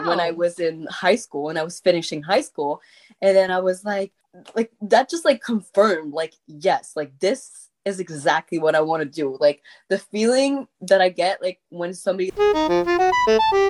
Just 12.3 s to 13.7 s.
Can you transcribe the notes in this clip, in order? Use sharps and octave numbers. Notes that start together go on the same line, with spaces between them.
G#4
D#4
F3
F4
F#4
B5
A3
A5
G4